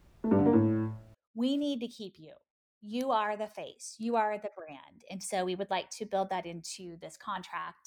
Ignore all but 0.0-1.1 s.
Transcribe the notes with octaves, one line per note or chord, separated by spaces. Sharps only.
A3
G2
D3
A#3
A2